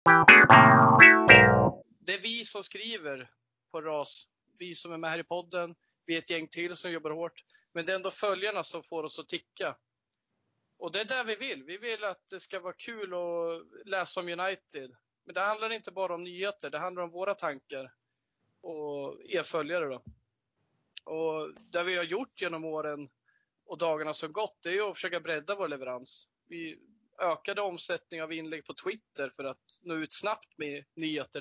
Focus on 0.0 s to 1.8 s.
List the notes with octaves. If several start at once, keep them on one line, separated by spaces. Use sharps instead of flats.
E3 G4 G5
G#3 A3 B3 D4 F#4 G#4
A2 C3 D#3 A#3
A3 E4 F#4 E5
B1 G#2 A#4 C5 E5